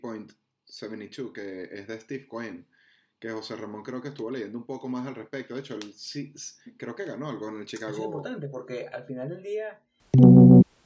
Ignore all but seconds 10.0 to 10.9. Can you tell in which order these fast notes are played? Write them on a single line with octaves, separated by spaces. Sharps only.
C3 B3 F#3